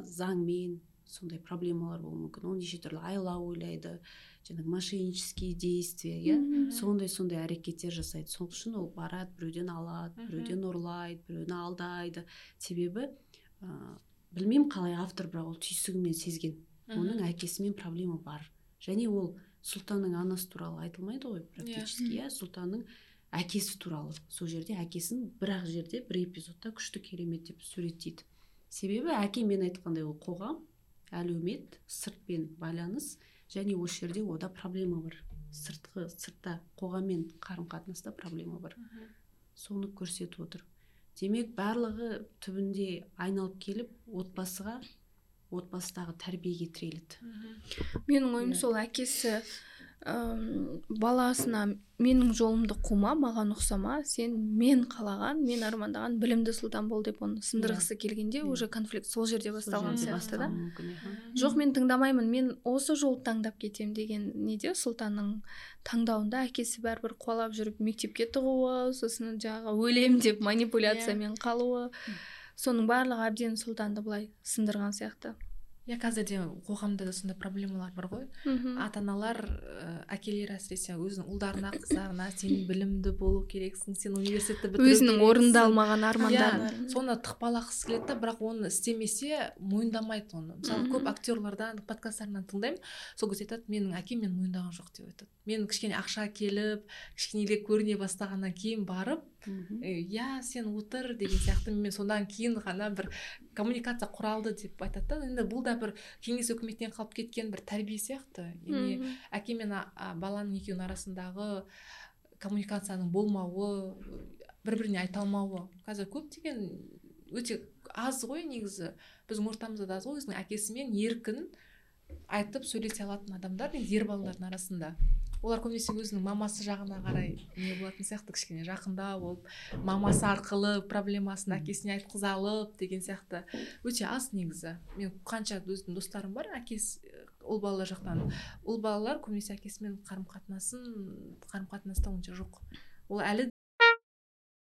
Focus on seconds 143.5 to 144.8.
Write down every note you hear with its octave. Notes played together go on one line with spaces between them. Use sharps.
A#4